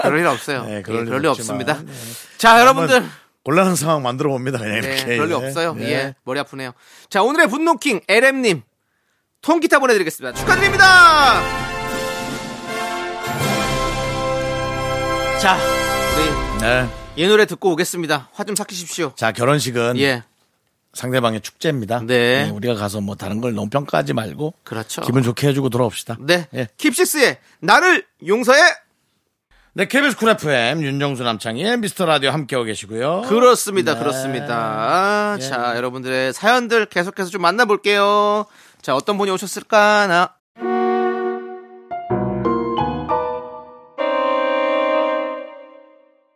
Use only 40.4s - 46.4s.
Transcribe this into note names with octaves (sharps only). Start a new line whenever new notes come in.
A#3 F#4
F5
C2 B2 F3
A#3 E4 F4 A#4 C6
D#2 B3 G#5 F#7
B4 D#5 A5 A#5 D6
C4 C#4 D#4 C5 D5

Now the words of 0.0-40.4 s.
그럴 일 없어요. 네, 예, 그럴 그럴, 일 일. 없습니다. 네. 자, 여러분들. 곤란한 상황 만들어 봅니다. 그냥 네, 이렇게. 예. 없어요. 네. 예, 머리 아프네요. 자, 오늘의 분노킹 LM님 통기타 보내드리겠습니다. 축하드립니다. 자, 우리 네. 이 노래 듣고 오겠습니다. 화 좀 삭히십시오. 자 결혼식은 예, 상대방의 축제입니다. 네. 우리가 가서 뭐 다른 걸 너무 평가하지 말고 그렇죠. 기분 좋게 해주고 돌아옵시다. 네, 예. 킵식스의 나를 용서해. 네, KBS 쿨 FM 윤정수 남창희의 미스터 라디오 함께하고 계시고요. 그렇습니다, 네. 그렇습니다. 예. 자, 여러분들의 사연들 계속해서 좀 만나볼게요. 자, 어떤 분이 오셨을까나?